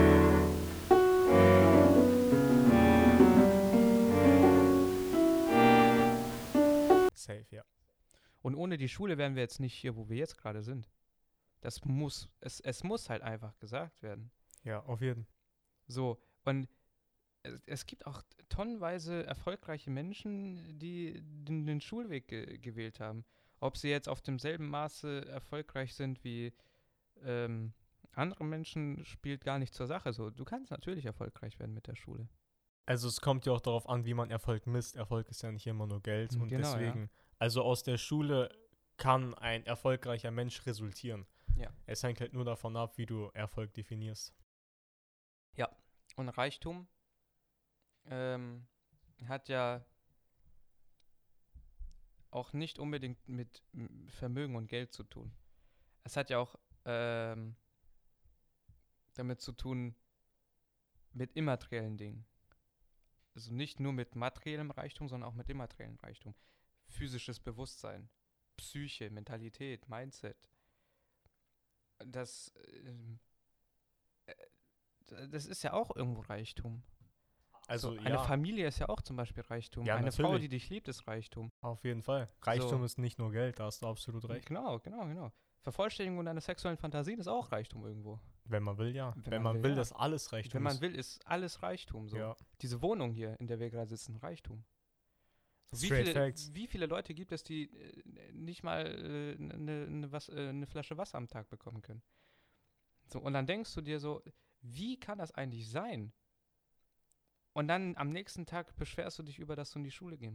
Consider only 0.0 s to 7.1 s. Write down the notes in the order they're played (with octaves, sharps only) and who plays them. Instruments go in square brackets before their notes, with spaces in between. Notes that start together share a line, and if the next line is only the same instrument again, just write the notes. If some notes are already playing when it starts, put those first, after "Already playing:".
Already playing: [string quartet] E2 D3 F#3 [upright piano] E4
[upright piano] F#4
[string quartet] F#2 E3 A#3 C#4
[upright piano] E4
D4
C#4
B3
C#3
B2
[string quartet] E2 C#3 G3 [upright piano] A#2
[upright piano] B2
F#3
G3
A#3
[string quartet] F#2 D3 A#3 D4
[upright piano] C#4
F#4
E4
[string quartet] B2 A#3 D4 G4
[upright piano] D4
F#4